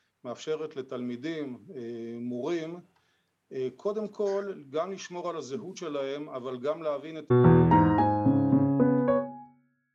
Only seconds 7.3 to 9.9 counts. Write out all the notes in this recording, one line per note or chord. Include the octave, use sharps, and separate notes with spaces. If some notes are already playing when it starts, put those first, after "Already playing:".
Already playing: B2
E2
G#2 A#5
G#2 G#5
C#3
C#3
B3
C#5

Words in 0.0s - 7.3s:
מאפשרת לתלמידים, אה, מורים, קודם כל גם לשמור על הזהות שלהם אבל גם להבין את